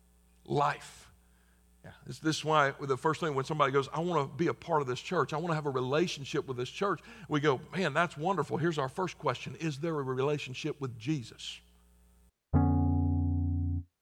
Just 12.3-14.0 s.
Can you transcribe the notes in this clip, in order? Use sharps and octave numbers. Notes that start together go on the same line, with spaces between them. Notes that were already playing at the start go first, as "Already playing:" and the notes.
F2 D3 B3 C#4